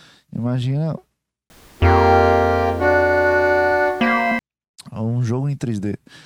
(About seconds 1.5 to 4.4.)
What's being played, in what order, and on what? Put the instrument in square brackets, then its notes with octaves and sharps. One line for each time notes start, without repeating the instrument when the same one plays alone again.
[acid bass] F2 [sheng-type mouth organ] A#3 F4 G4
[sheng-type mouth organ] D4 F#4
[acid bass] A#3 [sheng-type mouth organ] C5 B5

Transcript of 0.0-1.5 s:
imagina